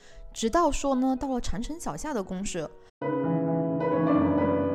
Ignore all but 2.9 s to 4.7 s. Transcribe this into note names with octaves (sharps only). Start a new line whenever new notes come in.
C#3 B4
E3
E3
C#3
B4
E3 C#4 C#5
D4 D5
F#2
B4
F#2 B4